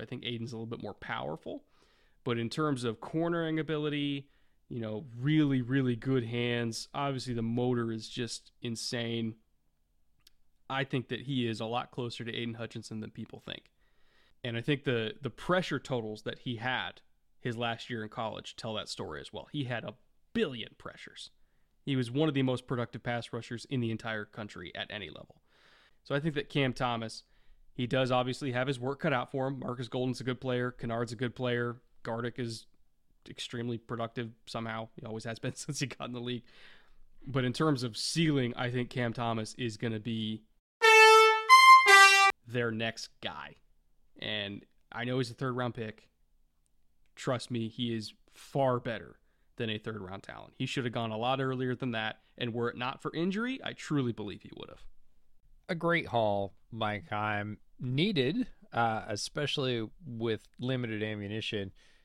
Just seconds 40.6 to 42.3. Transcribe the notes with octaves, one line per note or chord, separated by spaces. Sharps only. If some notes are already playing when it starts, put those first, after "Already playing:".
A4
C6
G4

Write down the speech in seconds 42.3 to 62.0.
their next guy. And I know he's a third round pick. Trust me, he is far better than a third round talent. He should have gone a lot earlier than that. And were it not for injury, I truly believe he would have. A great haul, Mike I'm Needed, uh, especially with limited ammunition.